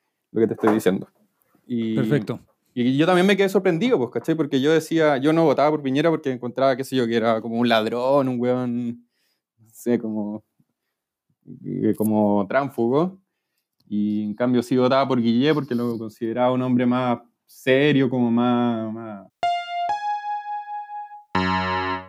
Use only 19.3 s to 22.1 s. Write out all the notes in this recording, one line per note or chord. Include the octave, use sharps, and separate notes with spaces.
F5
G#5
F#2